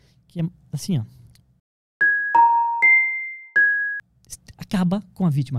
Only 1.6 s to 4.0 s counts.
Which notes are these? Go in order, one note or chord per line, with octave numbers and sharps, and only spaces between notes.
G#6
A#5
C7
G#6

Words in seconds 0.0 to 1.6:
Que é assim, ó.